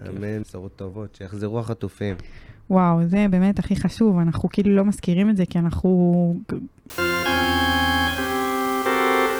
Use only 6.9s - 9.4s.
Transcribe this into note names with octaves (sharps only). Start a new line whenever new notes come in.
F2 F4 C5 F6
E2 C4 C#4 G#5 G6 G#6
C4 G4
C4 F#4 G4 A4 A#4 C5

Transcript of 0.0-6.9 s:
אמן, בשורות טובות, שיחזרו החטופים. וואו, זה באמת הכי חשוב, אנחנו כאילו לא מזכירים את זה, כי אנחנו...